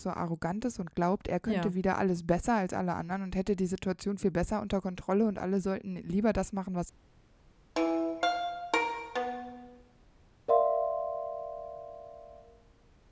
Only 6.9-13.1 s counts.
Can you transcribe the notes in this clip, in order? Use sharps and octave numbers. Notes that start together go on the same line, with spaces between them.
E3
F5
A#4
B3
A#4 D5 E5 F5 C6